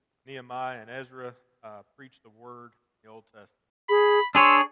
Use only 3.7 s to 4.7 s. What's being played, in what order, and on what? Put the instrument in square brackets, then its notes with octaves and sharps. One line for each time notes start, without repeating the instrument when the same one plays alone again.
[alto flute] G#4 [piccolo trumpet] B5
[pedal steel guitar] D4 G#4 C#5 [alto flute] C6 [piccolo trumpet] E6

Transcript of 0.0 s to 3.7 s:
Nehemiah and Ezra uh, preached the word in the Old Testament.